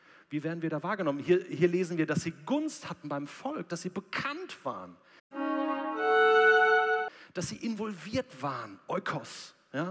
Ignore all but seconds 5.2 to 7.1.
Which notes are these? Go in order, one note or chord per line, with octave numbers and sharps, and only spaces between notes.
C#4 D#4
A4 F#5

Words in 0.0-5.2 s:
Wie werden wir da wahrgenommen? Hier, hier lesen wir, dass sie Gunst hatten beim Volk, dass sie bekannt waren,